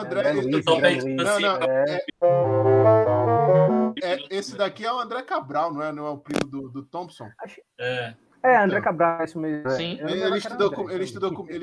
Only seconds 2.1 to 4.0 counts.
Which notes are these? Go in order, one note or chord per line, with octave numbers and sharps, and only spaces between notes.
F3
C#3
A2 C3
C3
A3
G#2 B2
A2 A#3
D3
F#3
D#3
B2 A3